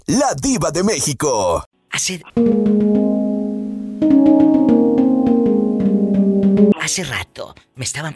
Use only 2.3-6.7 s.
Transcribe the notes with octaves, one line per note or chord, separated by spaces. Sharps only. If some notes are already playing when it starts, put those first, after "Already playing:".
A#3
G#3
A#3
G#3
G#3
C4
D#4
C#4
D#4
D#4
C4
A#3
C4
A#3
G#3
G3
G#3
G3
G3
G#3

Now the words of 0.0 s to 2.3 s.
La Diva de México. Hace,